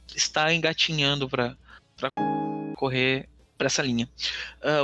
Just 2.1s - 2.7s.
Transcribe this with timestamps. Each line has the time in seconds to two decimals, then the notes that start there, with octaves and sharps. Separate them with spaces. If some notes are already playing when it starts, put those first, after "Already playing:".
2.17 D#3 G#3 C#4 G#5